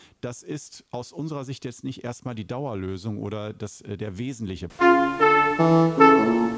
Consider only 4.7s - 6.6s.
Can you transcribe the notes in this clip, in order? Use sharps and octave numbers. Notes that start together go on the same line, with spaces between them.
C#3 F4
D3 A4
E3
C#3 A4
A2
A#2